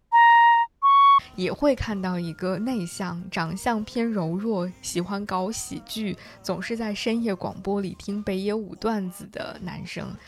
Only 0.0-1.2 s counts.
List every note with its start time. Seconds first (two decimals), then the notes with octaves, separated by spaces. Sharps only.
0.12 A#5
0.83 C#6